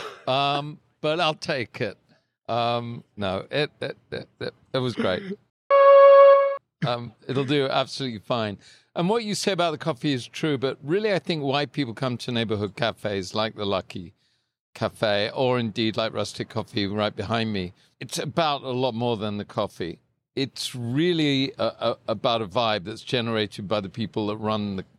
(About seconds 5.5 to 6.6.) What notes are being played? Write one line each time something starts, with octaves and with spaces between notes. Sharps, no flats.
C#5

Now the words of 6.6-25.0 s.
Um, it'll do absolutely fine. And what you say about the coffee is true, but really, I think why people come to neighborhood cafes like the Lucky Cafe, or indeed like Russet Coffee right behind me, it's about a lot more than the coffee. It's really a, a, about a vibe that's generated by the people that run the,